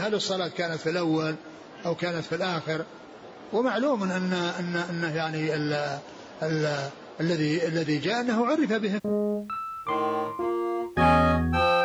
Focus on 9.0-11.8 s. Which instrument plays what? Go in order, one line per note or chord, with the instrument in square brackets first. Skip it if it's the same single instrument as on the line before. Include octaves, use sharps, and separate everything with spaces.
[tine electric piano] G#3
E6
[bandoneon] A2 D#3 [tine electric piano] C6 D6
[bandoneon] A#3 [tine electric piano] F4
[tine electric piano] E2 F#4 G#6 [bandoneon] C#4 D#5 G#5
[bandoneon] F3 G5 E6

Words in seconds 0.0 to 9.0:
هل الصلاة كانت في الأول أو كانت في الآخر؟ ومعلوم أن أن أن يعني ال ال الذي الذي جاء أنه عرف بهم